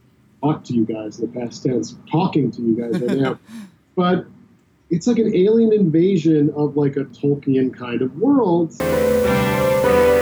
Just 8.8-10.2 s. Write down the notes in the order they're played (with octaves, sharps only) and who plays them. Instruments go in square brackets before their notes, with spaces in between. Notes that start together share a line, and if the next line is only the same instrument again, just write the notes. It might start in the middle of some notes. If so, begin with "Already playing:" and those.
Already playing: [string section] E2 D3 A3 C4 [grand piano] C5
[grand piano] B4
[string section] D2 C3 G3 D4
[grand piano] C5
[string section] E2 D3 G3 B3 [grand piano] B4